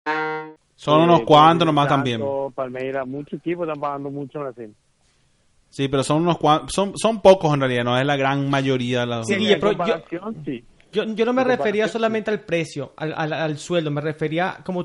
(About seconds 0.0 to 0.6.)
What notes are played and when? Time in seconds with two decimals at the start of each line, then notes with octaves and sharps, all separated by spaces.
0.06 D#3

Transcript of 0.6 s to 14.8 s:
Son eh, unos cuantos el nomás también. Palmeiras, muchos equipos están pagando mucho en Brasil. Sí, pero son unos cuantos. Son, son pocos en realidad, no es la gran mayoría de los. Sí, pero yo- sí. Yo, yo no me refería solamente al precio, al, al- al sueldo, me refería, como